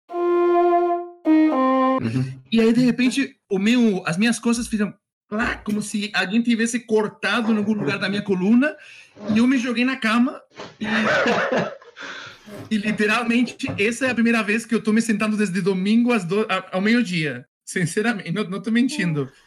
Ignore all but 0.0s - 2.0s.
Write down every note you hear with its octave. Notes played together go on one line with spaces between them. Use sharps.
F4
D#4
C4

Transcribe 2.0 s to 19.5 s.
Uhum. E aí, de repente, o meu, as minhas costas fizeram como se alguém tivesse cortado em algum lugar da minha coluna. E eu me joguei na cama. E, e literalmente, essa é a primeira vez que eu tô me sentando desde domingo às do, ao meio-dia. Sinceramente, não, não tô mentindo.